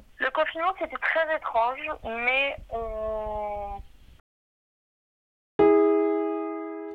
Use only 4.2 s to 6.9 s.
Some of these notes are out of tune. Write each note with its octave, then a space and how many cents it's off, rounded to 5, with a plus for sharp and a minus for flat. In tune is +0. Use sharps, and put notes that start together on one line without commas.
E4 -25 G#4 -20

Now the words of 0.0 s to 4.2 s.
Le confinement c'était très étrange, mais on